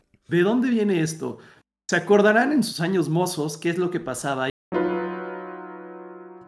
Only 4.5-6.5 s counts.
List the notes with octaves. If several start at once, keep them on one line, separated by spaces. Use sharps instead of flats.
F#3 D#4 F4 B4